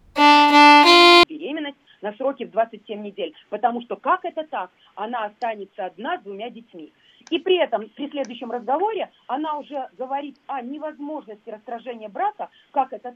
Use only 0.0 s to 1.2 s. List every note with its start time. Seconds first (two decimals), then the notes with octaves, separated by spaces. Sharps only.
0.18 D4
0.52 D4
0.85 F4